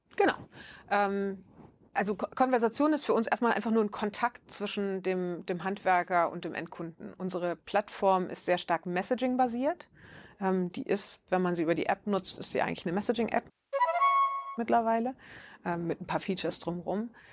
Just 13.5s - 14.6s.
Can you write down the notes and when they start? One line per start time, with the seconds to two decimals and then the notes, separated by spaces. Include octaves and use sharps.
13.73 C#5
13.80 B5
13.86 E5
13.93 F5
14.00 C#6